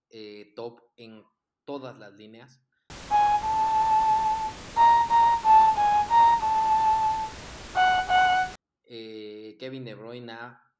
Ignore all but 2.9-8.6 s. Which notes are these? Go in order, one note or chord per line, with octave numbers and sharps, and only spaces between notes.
G#5
A5
A#5
A#5
A5
G#5
A#5
A5
F#5
F#5